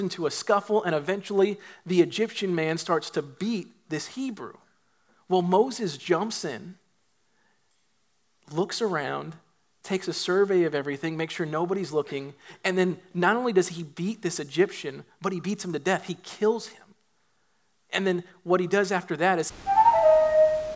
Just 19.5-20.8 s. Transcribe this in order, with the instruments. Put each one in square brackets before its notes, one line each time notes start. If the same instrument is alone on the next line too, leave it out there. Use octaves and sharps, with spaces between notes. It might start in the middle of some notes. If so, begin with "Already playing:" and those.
[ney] G5
A5
A#5
E5
D#5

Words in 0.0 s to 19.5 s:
into a scuffle, and eventually the Egyptian man starts to beat this Hebrew. Well, Moses jumps in, looks around, takes a survey of everything, makes sure nobody's looking, and then not only does he beat this Egyptian, but he beats him to death. He kills him. And then what he does after that is